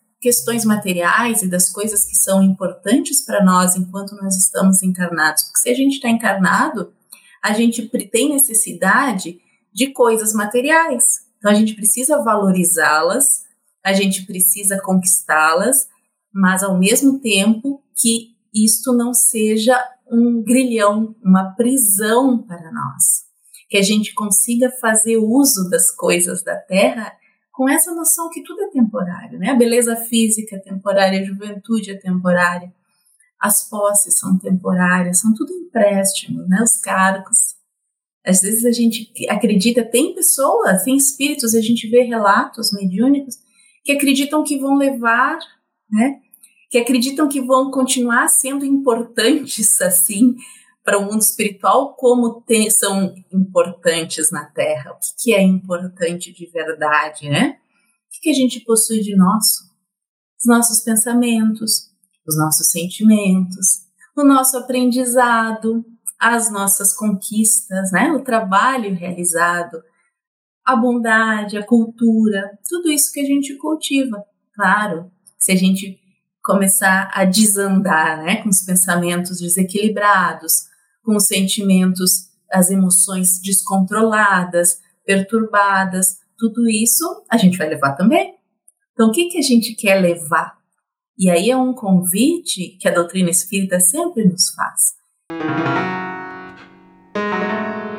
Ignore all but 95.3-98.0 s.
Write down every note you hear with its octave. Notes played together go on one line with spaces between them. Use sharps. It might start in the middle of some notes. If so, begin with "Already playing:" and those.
Already playing: E3
D#3
C#3
E3
C#3
F#3
G#3
F#3
G#3
A3